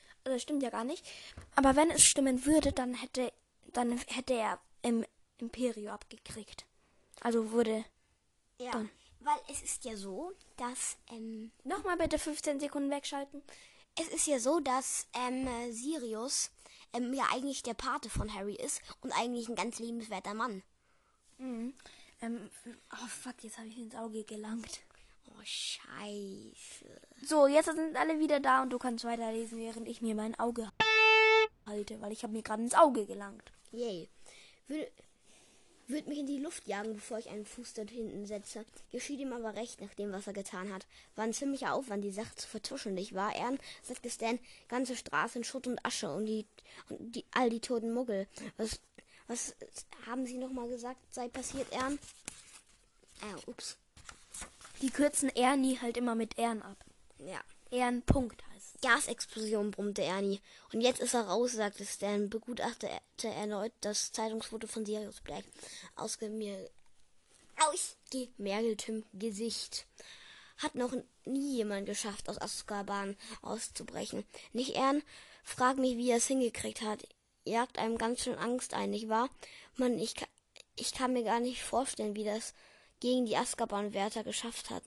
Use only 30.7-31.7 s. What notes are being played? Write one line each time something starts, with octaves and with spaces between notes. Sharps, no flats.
A4